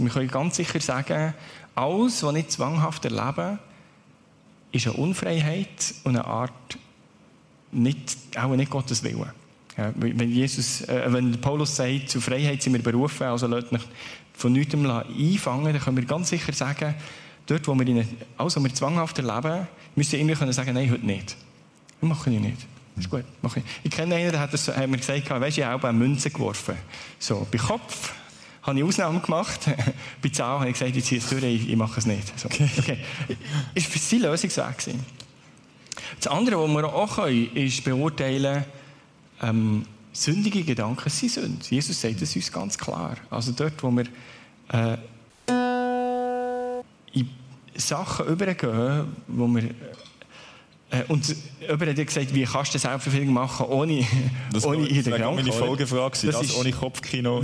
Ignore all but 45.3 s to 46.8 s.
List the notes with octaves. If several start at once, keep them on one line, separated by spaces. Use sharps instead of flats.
B3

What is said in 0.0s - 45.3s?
Wir können ganz sicher sagen, alles, was ich zwanghaft erlebe, ist eine Unfreiheit und eine Art, nicht, auch nicht Gottes Willen. Ja, wenn, Jesus, äh, wenn Paulus sagt, zu Freiheit sind wir berufen, also Leute nicht von nichts einfangen, dann können wir ganz sicher sagen, dort, wo wir, in, also wir zwanghaft erleben, wir irgendwie können sagen, nein, heute nicht. Das mache ich nicht. Ist gut, mache ich. Ich kenne einen, der hat, das, hat mir gesagt, weißt du, ich habe auch Münze geworfen. So, bei Kopf habe ich Ausnahmen gemacht. bei Zahl habe ich gesagt, ich ziehe es durch, ich, ich mache es nicht. So. Okay. okay. Ist für sie Lösungsweg gewesen. Das andere, was wir auch können, ist beurteilen, ähm, sündige Gedanken sind Sünd. Jesus sagt es uns ganz klar. Also dort, wo wir äh,